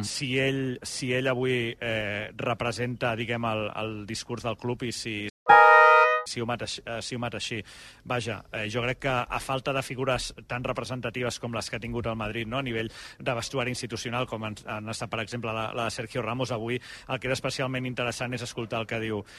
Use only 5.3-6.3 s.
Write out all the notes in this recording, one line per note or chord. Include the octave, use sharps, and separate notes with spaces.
A#4 B4 D#5 G#5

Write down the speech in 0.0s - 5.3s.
si, ell, si ell avui eh, representa, diguem, el, el discurs del club i si,